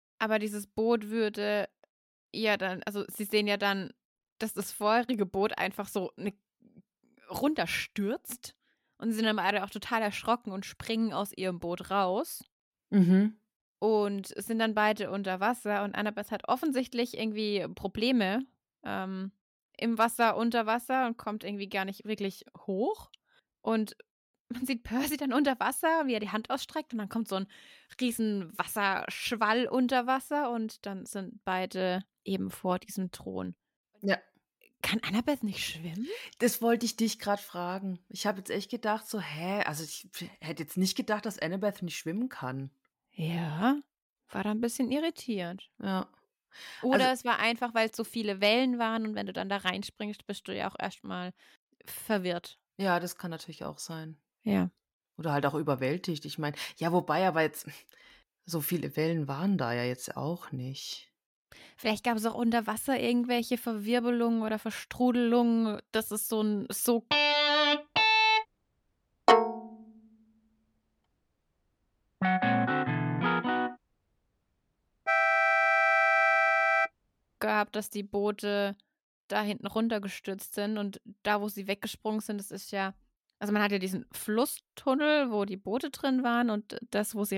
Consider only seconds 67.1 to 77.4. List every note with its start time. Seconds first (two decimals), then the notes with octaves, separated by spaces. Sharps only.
67.11 D4
67.97 A4
69.28 A3 A#3 F#4
72.21 F#3 F#5
72.42 A#2 G#3 C4 C#5 F#5
72.67 D3 C4 F#4
72.86 B2 D3 E3
73.21 F3 B3 G#4 A#4
73.44 B3 D#4 F#4
75.07 E5 G5